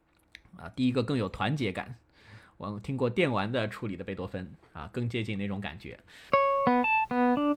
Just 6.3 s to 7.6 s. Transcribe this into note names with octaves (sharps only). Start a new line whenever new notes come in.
C#5
B3
A5
B3
D4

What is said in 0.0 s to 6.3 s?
啊，第一个更有团结感，我听过电玩的处理的贝多芬啊，更接近那种感觉。